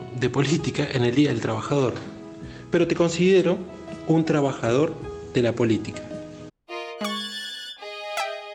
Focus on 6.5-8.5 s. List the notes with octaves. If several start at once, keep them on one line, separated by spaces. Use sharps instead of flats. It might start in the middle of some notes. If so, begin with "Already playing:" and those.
F4 A#4 D#5
G#3 C#6 F#6 G#6 A6
G#4 D#5
E5 G5